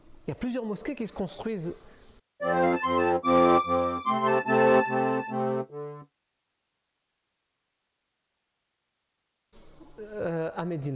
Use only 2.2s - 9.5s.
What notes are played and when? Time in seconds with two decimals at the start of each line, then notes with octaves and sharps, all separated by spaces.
2.42 F2 F3 C4 D5
2.53 C5
2.62 F5
2.73 A5
2.83 F2 F3 C4 C6
2.97 A5
3.24 F2 F3 C4 D6
3.65 F2 F3 C4
4.06 C3 A3 C4 C6
4.25 A5
4.46 C3 A3 C4 A5
4.87 C3 A3 C4
5.29 C3 A3 C4
5.70 D3